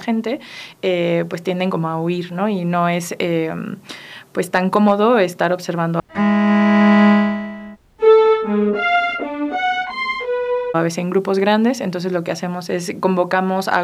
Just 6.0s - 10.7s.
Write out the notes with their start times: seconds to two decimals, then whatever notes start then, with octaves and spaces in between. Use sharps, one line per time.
6.13 G#3 E4
8.02 A4
8.45 G#3
8.76 F5
9.23 D4
9.53 F#5
9.90 C6
10.23 B4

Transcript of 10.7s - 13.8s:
aves en grupos grandes, entonces lo que hacemos es convocamos a